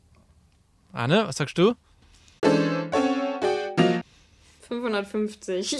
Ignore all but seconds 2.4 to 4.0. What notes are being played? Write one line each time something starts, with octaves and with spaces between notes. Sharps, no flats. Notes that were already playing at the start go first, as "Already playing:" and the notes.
E3 G#3 C#4 D4 A4 C5
C4 C#4 A4 C#5 F#5
F#4 G#4 D5 G5
F3 F#3 A#3 D#5 F7